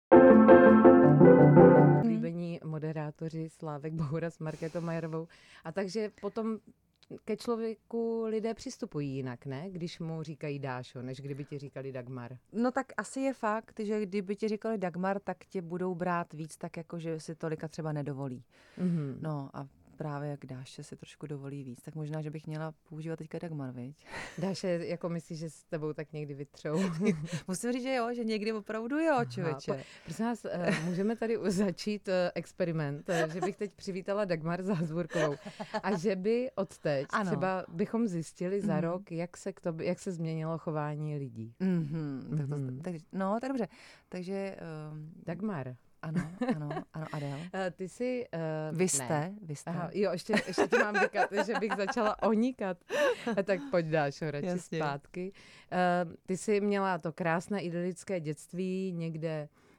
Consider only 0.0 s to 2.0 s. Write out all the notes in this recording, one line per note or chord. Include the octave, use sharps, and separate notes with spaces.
C4 F4 A4 C5
A3
C4 F4 A4 C5
A3
C4 F4 A4 C5
D3
F3 C4 G4 B4
D3
F3 C4 G4 B4
D3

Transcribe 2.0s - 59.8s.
oblíbení moderátoři Slávek Bohura s Marketou Majerovou. A takže potom ke člověku lidé přistupují jinak, ne? Když mu říkají Dášo, než kdyby ti říkali Dagmar. No tak asi je fakt, že kdyby ti říkali Dagmar, tak tě budou brát víc tak, jako že si tolika třeba nedovolí. Mm-hmm. No a právě jak Dáše si trošku dovolí víc, tak možná, že bych měla používat teďka Dagmar, viď? Dáše, jako myslíš, že s tebou tak někdy vytřou? Musím říct, že jo, že někdy opravdu jo, člověče. Aha, prosím vás, eh, můžeme tady začít eh, experiment, eh, že bych teď přivítala Dagmar Zázvorkovou a že by od teď ano. třeba bychom zjistili za mm. rok, jak se, k to, jak se změnilo chování lidí. Mm-hmm. Tak to, mm-hmm. tak, no, tak dobře. Takže... Um, Dagmar. Ano, ano, ano, Adel. Uh, ty jsi... Uh, vy jste, ne. vy jste. Aha, jo, ještě, ještě ti mám říkat, že bych začala onikat. tak pojď dáš radši Jasně. zpátky. Uh, ty jsi měla to krásné idylické dětství někde